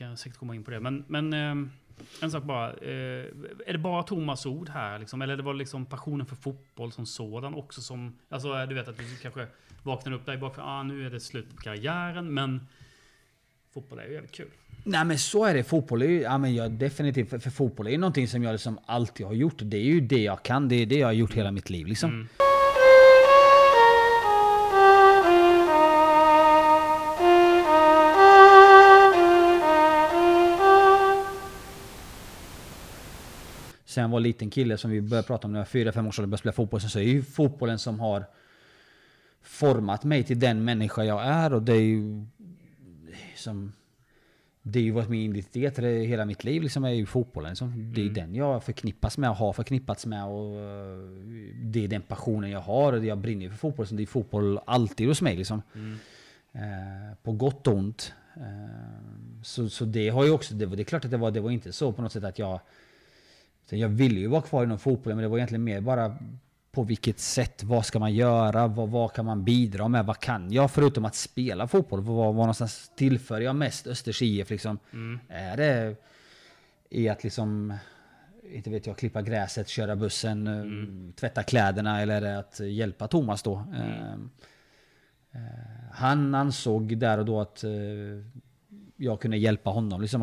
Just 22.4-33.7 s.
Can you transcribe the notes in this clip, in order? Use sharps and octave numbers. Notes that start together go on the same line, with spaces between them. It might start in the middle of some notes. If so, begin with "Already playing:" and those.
Already playing: C#5
C5
C#5
A#4
G#4
G4
F4
D#4
F4
D#4
G4
F4
D#4
F4
G4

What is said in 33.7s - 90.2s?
Sen jag var liten kille som vi började prata om när jag var 4-5 års ålder och började spela fotboll. Så är ju fotbollen som har format mig till den människa jag är och det är ju som... det är ju varit min identitet hela mitt liv, liksom, är ju fotbollen. Liksom. Det är mm. den jag förknippas med och har förknippats med. Och eh, det är den passionen jag har och jag brinner för fotboll. Så det är fotboll alltid hos mig. Liksom. Mm. Eh, på gott och ont. Eh, så, så det har ju också, det, var, det är klart att det var, det var inte så på något sätt att jag... Jag ville ju vara kvar inom fotbollen men det var egentligen mer bara på vilket sätt, vad ska man göra, vad, vad kan man bidra med, vad kan jag förutom att spela fotboll? Vad, vad någonstans tillför jag mest Östers IF liksom? Mm. Är det i att liksom, inte vet jag, klippa gräset, köra bussen, mm. tvätta kläderna eller är det att hjälpa Thomas då? Mm. Uh, uh, han ansåg där och då att uh, jag kunde hjälpa honom liksom